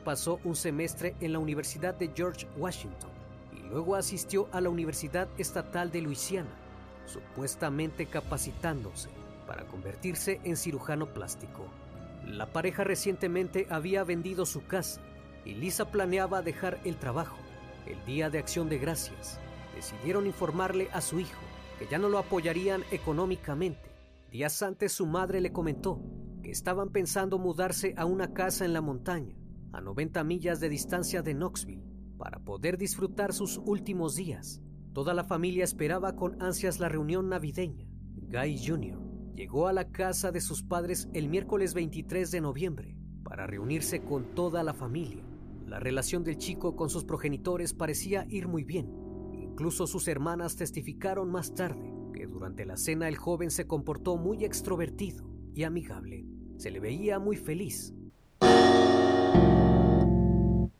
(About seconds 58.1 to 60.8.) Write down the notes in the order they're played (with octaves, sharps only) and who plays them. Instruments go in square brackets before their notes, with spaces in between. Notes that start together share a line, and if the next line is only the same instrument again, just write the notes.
[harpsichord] F#2 A#2 D#3
[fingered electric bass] C2 A2 F3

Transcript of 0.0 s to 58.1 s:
pasó un semestre en la Universidad de George Washington Luego asistió a la Universidad Estatal de Luisiana, supuestamente capacitándose para convertirse en cirujano plástico. La pareja recientemente había vendido su casa y Lisa planeaba dejar el trabajo. El día de acción de gracias, decidieron informarle a su hijo que ya no lo apoyarían económicamente. Días antes su madre le comentó que estaban pensando mudarse a una casa en la montaña, a 90 millas de distancia de Knoxville, para poder disfrutar sus últimos días. Toda la familia esperaba con ansias la reunión navideña. Guy Jr. llegó a la casa de sus padres el miércoles 23 de noviembre para reunirse con toda la familia. La relación del chico con sus progenitores parecía ir muy bien. Incluso sus hermanas testificaron más tarde que durante la cena el joven se comportó muy extrovertido y amigable. Se le veía muy feliz.